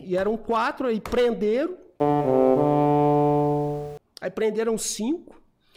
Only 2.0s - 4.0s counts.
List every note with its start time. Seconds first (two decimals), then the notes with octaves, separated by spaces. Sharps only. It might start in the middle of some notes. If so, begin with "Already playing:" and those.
Already playing: D3
2.24 C3
2.56 D3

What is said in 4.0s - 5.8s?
aí prenderam cinco.